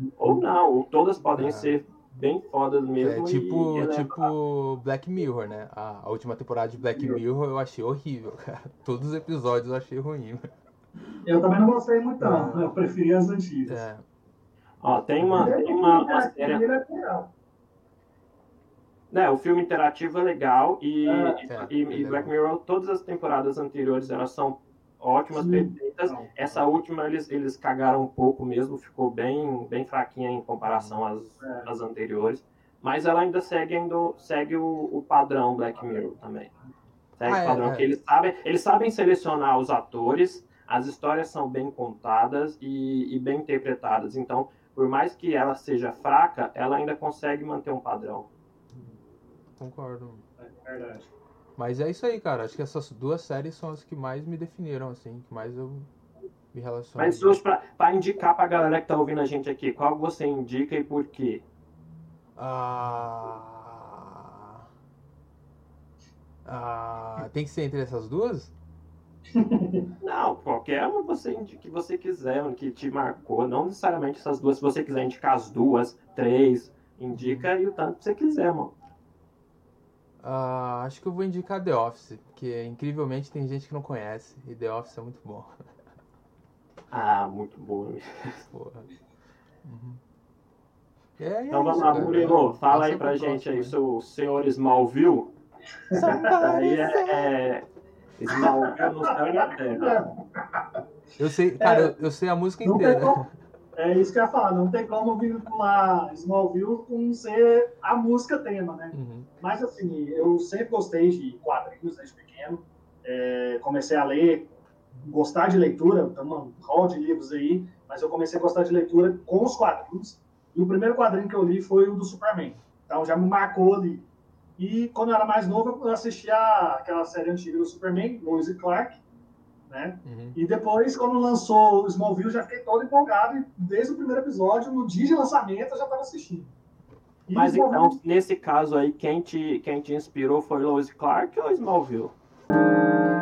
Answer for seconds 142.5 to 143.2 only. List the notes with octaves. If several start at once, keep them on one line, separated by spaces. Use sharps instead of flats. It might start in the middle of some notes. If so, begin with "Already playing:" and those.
Already playing: D#3 F3 G#3 D4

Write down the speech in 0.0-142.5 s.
Ou não, ou todas podem é. ser bem fodas mesmo. É, tipo, e, tipo Black Mirror, né? A, a, última temporada de Black Mirror eu achei horrível, cara. Todos os episódios eu achei ruim. Eu também não gostei muito, não. Eu preferi as antigas. É. Ó, tem uma, tem uma, uma série... Né, o filme interativo é legal e, é, e, é, e Black Mirror, todas as temporadas anteriores, elas são ótimas, Sim. perfeitas. Essa última eles, eles cagaram um pouco mesmo, ficou bem, bem fraquinha em comparação às, é. às anteriores. Mas ela ainda segue, ainda, segue o, o padrão Black Mirror também. Segue ah, o é, padrão é, que eles sabem, eles sabem selecionar os atores, as histórias são bem contadas e, e bem interpretadas. Então, por mais que ela seja fraca, ela ainda consegue manter um padrão. Concordo. É verdade. Mas é isso aí, cara. Acho que essas duas séries são as que mais me definiram, assim, que mais eu me relaciono. Mas hoje, pra, pra indicar pra galera que tá ouvindo a gente aqui, qual você indica e por quê? Ah... Ah... Tem que ser entre essas duas? Não, qualquer uma você que você quiser, que te marcou. Não necessariamente essas duas. Se você quiser indicar as duas, três, indica e o tanto que você quiser, mano. Uh, acho que eu vou indicar The Office, porque incrivelmente tem gente que não conhece e The Office é muito bom. Ah, muito bom. Porra. Uhum. É, é então vamos lá, Murilo, fala aí pra gente aí, seu senhor Smallville. aí é, é Smallville no céu e na terra. Eu sei, cara, é, eu, eu sei a música inteira. É isso que eu ia falar, não tem como vincular Smallville com ser a música tema, né? Uhum. Mas assim, eu sempre gostei de quadrinhos desde pequeno. É, comecei a ler, gostar de leitura, tem um rol de livros aí, mas eu comecei a gostar de leitura com os quadrinhos. E o primeiro quadrinho que eu li foi o do Superman. Então já me marcou ali. E quando eu era mais novo, eu assistia aquela série antiga do Superman, Lois e Clark né? Uhum. E depois, quando lançou o Smallville, já fiquei todo empolgado e desde o primeiro episódio, no dia de lançamento, eu já estava assistindo. E Mas Smallville... então, nesse caso aí, quem te, quem te inspirou foi Lois Clark ou Smallville?